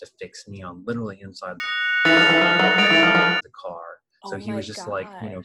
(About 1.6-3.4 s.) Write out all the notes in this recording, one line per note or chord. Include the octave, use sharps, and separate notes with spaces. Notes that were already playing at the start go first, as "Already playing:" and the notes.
Already playing: D#6 F#6 A#6 C#7 F7
E3 A6 C#7 F7
F3
E3
F3
F#3
G#3 A6 D7 F7
E3
F3
F3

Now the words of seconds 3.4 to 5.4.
the car. So oh he was just gosh. like you know